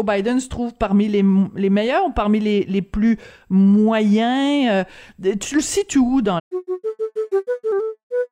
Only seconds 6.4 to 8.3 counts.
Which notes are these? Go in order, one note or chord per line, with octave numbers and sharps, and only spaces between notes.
F#4
F#4
A4
A4
A4
G4
B4
A4
G4
A4
B4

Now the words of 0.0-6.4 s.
Biden se trouve parmi les, les meilleurs ou parmi les, les plus moyens? Euh, tu le situes où dans